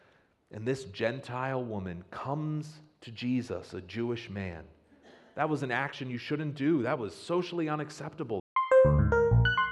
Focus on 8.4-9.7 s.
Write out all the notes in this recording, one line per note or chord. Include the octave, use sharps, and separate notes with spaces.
C6
C5
D2
G#2
A#4
A#1
F#6
C6